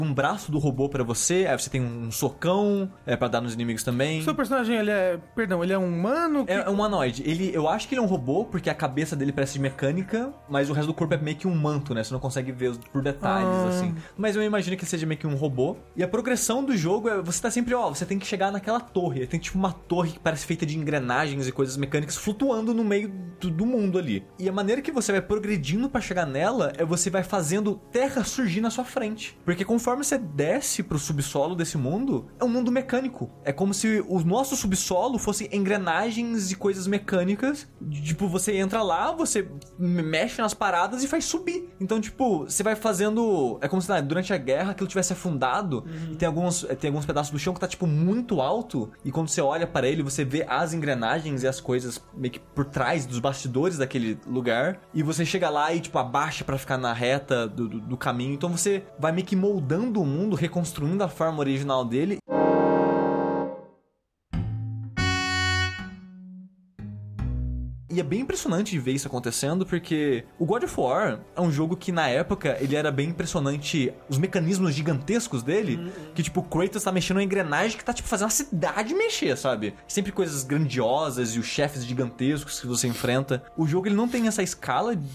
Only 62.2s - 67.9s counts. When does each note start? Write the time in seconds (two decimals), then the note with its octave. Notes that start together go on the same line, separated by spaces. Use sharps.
62.30 F2 D#3 G3 C#4 D#4 C5
64.33 A2 C4
64.98 F#2 F#4
65.78 F#3
66.79 G#2
67.19 B1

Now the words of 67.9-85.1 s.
E é bem impressionante de ver isso acontecendo, porque o God of War é um jogo que na época ele era bem impressionante. Os mecanismos gigantescos dele, que tipo, o Kratos tá mexendo uma engrenagem que tá tipo fazendo a cidade mexer, sabe? Sempre coisas grandiosas e os chefes gigantescos que você enfrenta. o jogo ele não tem essa escala